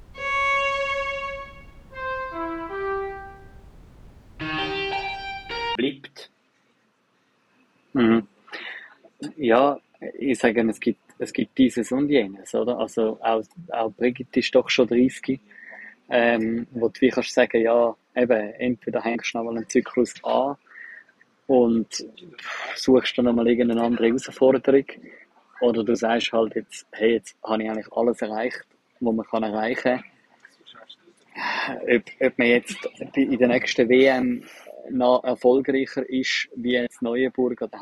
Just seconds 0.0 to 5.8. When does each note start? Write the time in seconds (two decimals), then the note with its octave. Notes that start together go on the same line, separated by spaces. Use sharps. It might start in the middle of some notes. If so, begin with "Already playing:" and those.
0.18 C#5
1.93 C5
2.33 E4
2.69 G4
4.41 D#3
4.58 G4
4.93 G5
5.51 A#4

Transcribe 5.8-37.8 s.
bleibt. Mhm. Ja, ich sage, es gibt, es gibt dieses und jenes, oder? Also auch, auch Brigitte ist doch schon 30, ähm, wo du wie kannst sagen, ja, eben, entweder hängst du noch mal einen Zyklus an und suchst dann nochmal irgendeine andere Herausforderung, oder du sagst halt jetzt, hey, jetzt habe ich eigentlich alles erreicht, was man kann erreichen kann. Ob, ob man jetzt in der nächsten WM noch erfolgreicher ist, wie jetzt Neuenburg oder